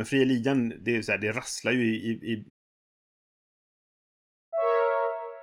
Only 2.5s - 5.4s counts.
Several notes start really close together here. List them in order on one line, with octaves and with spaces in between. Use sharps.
E5 C#5 A#4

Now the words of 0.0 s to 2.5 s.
Men Fria Ligan, det, är så här, det rasslar ju i, i,